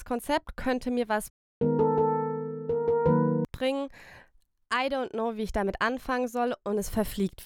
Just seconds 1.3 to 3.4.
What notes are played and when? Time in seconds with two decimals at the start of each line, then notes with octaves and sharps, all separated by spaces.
1.61 D#3 G#3 B3 A#4
1.79 A4
1.98 A4
2.69 A#4
2.88 A#4
3.06 D#3 F#3 A#3 B4